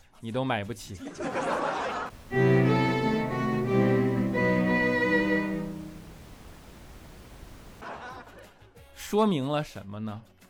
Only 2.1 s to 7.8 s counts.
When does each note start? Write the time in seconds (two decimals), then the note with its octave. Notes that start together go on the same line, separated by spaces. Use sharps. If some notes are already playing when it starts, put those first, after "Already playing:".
2.33 C3 F#3 B3 E4 G4
2.66 A4
3.00 C3 D#3 A3
3.32 F#4
3.66 B2 G3 C4 E4 G4
4.32 B2 F#3 B3 D#4 B4
4.66 B4
4.99 E3 G3 D#4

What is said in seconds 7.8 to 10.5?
说明了什么呢？